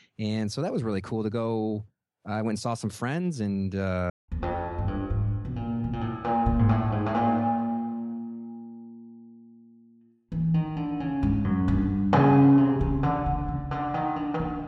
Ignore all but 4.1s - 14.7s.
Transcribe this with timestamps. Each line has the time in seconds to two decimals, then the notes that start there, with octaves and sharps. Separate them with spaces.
4.32 E2
4.42 F2
4.78 G#2
4.88 G2
5.10 G#2
5.45 B2
5.56 A#2
5.84 B2
5.93 A#2
6.01 A2
6.24 A#2
6.46 A#2
6.59 G#2
6.69 A2
6.92 G#2
7.06 A2
7.14 A#2
10.32 E3
10.54 D#3
10.76 D3
11.00 C#3
11.23 G#2
11.44 F#2
11.68 G2
12.13 C#3
12.58 C3
12.81 C#3
13.03 D3
13.26 D3
13.48 C#3
13.71 D3
13.94 D#3
14.16 D3
14.34 D#3
14.40 D3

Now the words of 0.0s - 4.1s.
and so that was really cool to go I went and saw some friends and uh,